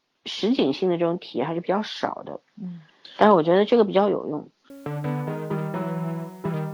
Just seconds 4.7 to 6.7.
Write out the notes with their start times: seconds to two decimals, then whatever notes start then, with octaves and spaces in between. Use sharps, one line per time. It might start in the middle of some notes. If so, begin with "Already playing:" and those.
Already playing: C#4
4.86 D3
5.04 D3 B3
5.27 D#3 G#3
5.50 D#3 G3
5.74 E3 F#3
6.44 E3 G3
6.54 D#3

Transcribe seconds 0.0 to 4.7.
实景性的这种体验还是比较少的。嗯但是我觉得这个比较有用。